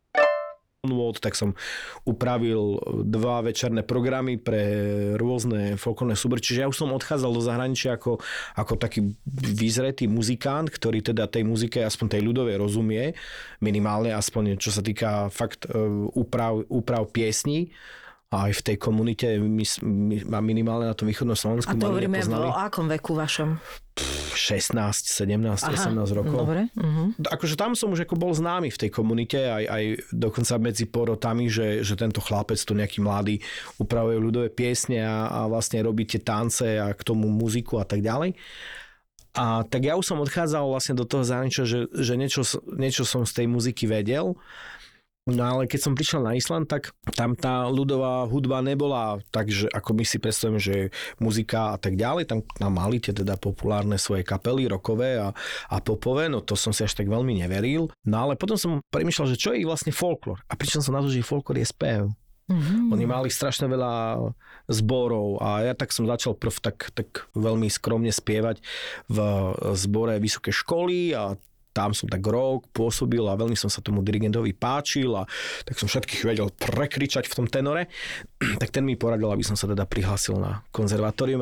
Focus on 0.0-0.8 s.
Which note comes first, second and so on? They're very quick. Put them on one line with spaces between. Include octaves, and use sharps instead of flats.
F#5 D5 E5 C6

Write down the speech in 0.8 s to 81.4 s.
nôd, tak som upravil dva večerné programy pre rôzne folklórne súbory. Čiže ja už som odchádzal do zahraničia ako, ako taký vyzretý muzikant, ktorý teda tej muzike, aspoň tej ľudovej rozumie, minimálne aspoň čo sa týka fakt e, úprav, úprav piesní a aj v tej komunite my, my, minimálne na tom východnom Slovensku A to hovoríme poznali. o akom veku vašom? 16, 17, 18 rokov. Dobre. Uh-huh. Akože tam som už ako bol známy v tej komunite, aj, aj dokonca medzi porotami, že, že tento chlapec, to nejaký mladý, upravuje ľudové piesne a, a vlastne robí tie tance a k tomu muziku a tak ďalej. A tak ja už som odchádzal vlastne do toho zahraničia, že, že niečo, niečo som z tej muziky vedel. No ale keď som prišiel na Island, tak tam tá ľudová hudba nebola tak, že ako my si predstavujeme, že muzika a tak ďalej, tam, tam mali tie teda populárne svoje kapely, rokové a, a popové, no to som si až tak veľmi neveril. No ale potom som premyšľal, že čo je vlastne folklór. A prišiel som na to, že folklór je spev. Mm-hmm. Oni mali strašne veľa zborov a ja tak som začal prv tak, tak veľmi skromne spievať v zbore vysoké školy a tam som tak rok pôsobil a veľmi som sa tomu dirigentovi páčil a tak som všetkých vedel prekričať v tom tenore. tak ten mi poradil, aby som sa teda prihlásil na konzervatórium